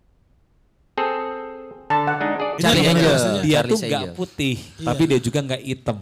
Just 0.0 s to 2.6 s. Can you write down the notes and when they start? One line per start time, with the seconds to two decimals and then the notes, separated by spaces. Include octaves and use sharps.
0.98 C4 G#4 A4
1.90 D3 A5
2.07 F#5
2.20 G#3 D4 D#4
2.40 G#4 D5